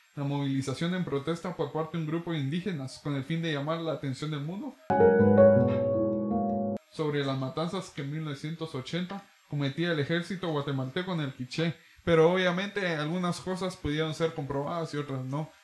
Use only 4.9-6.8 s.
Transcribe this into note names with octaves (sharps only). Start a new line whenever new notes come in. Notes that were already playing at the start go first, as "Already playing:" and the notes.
Already playing: G#2 F#3 C#4 F#5 G#5
A#4
G#2 B4
C#5
B2
E4
A#3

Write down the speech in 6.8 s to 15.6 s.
sobre las matanzas que en 1980 cometía el ejército guatemalteco en el Quiché. Pero obviamente algunas cosas pudieron ser comprobadas y otras no.